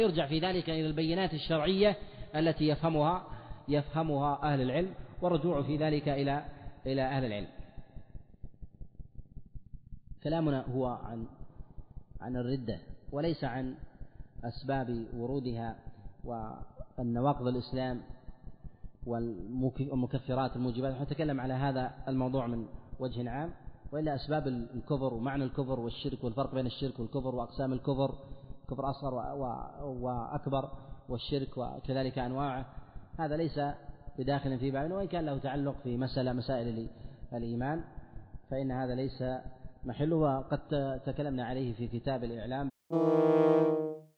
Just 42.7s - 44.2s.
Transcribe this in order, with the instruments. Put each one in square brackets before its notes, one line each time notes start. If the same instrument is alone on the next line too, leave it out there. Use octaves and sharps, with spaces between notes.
[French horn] D#3 [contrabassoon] E3